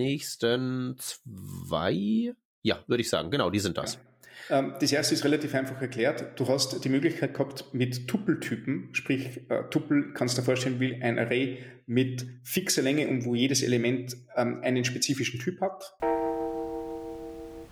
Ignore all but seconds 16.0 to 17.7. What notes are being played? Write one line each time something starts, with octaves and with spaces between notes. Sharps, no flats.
E4 A#4 E5 G5 A#5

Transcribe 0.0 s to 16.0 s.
nächsten zwei. Ja, würde ich sagen, genau, die sind das. Ja. Ähm, das erste ist relativ einfach erklärt. Du hast die Möglichkeit gehabt mit Tuppeltypen, sprich äh, Tuppel kannst du dir vorstellen wie ein Array mit fixer Länge und wo jedes Element ähm, einen spezifischen Typ hat.